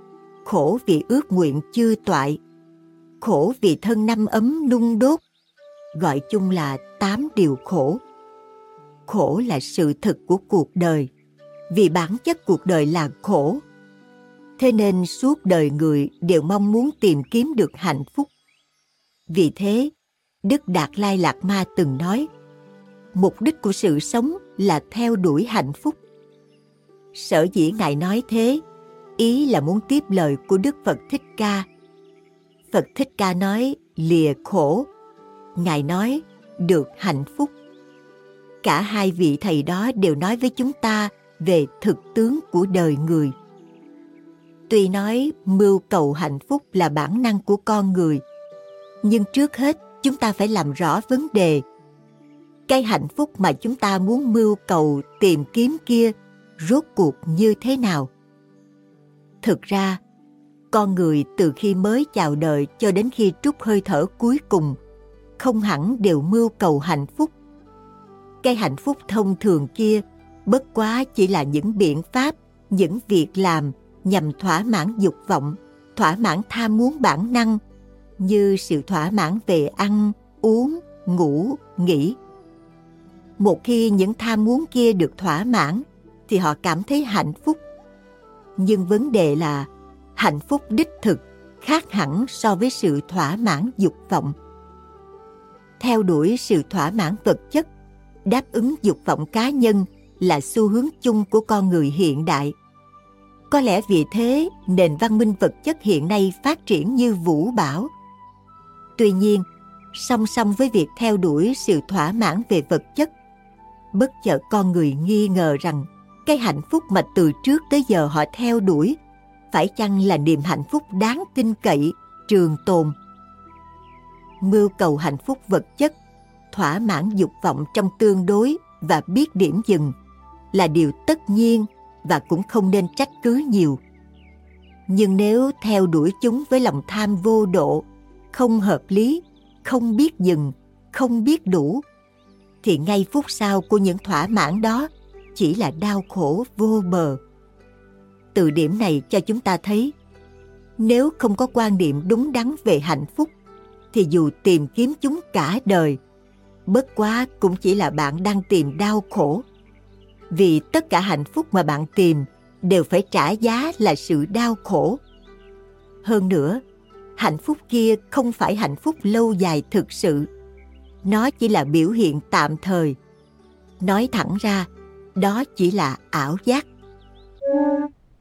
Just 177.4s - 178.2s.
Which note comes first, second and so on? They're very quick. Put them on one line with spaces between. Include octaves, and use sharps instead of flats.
C#5 C#4 D4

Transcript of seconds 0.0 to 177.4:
Khổ vì ước nguyện chưa toại. Khổ vì thân năm ấm nung đốt. Gọi chung là tám điều khổ. Khổ là sự thật của cuộc đời. Vì bản chất cuộc đời là khổ. Thế nên suốt đời người đều mong muốn tìm kiếm được hạnh phúc. Vì thế Đức Đạt Lai Lạt Ma từng nói, mục đích của sự sống là theo đuổi hạnh phúc. Sở dĩ Ngài nói thế, ý là muốn tiếp lời của Đức Phật Thích Ca. Phật Thích Ca nói lìa khổ, Ngài nói được hạnh phúc. Cả hai vị thầy đó đều nói với chúng ta về thực tướng của đời người. Tuy nói mưu cầu hạnh phúc là bản năng của con người, nhưng trước hết chúng ta phải làm rõ vấn đề. Cái hạnh phúc mà chúng ta muốn mưu cầu tìm kiếm kia rốt cuộc như thế nào? Thực ra, con người từ khi mới chào đời cho đến khi trút hơi thở cuối cùng, không hẳn đều mưu cầu hạnh phúc. Cái hạnh phúc thông thường kia bất quá chỉ là những biện pháp, những việc làm nhằm thỏa mãn dục vọng, thỏa mãn tham muốn bản năng như sự thỏa mãn về ăn, uống, ngủ, nghỉ. Một khi những tham muốn kia được thỏa mãn thì họ cảm thấy hạnh phúc. Nhưng vấn đề là hạnh phúc đích thực khác hẳn so với sự thỏa mãn dục vọng. Theo đuổi sự thỏa mãn vật chất, đáp ứng dục vọng cá nhân là xu hướng chung của con người hiện đại. Có lẽ vì thế nền văn minh vật chất hiện nay phát triển như vũ bão– Tuy nhiên, song song với việc theo đuổi sự thỏa mãn về vật chất, bất chợt con người nghi ngờ rằng cái hạnh phúc mà từ trước tới giờ họ theo đuổi phải chăng là niềm hạnh phúc đáng tin cậy trường tồn. Mưu cầu hạnh phúc vật chất thỏa mãn dục vọng trong tương đối và biết điểm dừng là điều tất nhiên và cũng không nên trách cứ nhiều. Nhưng nếu theo đuổi chúng với lòng tham vô độ không hợp lý, không biết dừng, không biết đủ. Thì ngay phút sau của những thỏa mãn đó, chỉ là đau khổ vô bờ. Từ điểm này cho chúng ta thấy, nếu không có quan niệm đúng đắn về hạnh phúc, thì dù tìm kiếm chúng cả đời, bất quá cũng chỉ là bạn đang tìm đau khổ. Vì tất cả hạnh phúc mà bạn tìm đều phải trả giá là sự đau khổ. Hơn nữa hạnh phúc kia không phải hạnh phúc lâu dài thực sự. Nó chỉ là biểu hiện tạm thời. Nói thẳng ra, đó chỉ là ảo giác.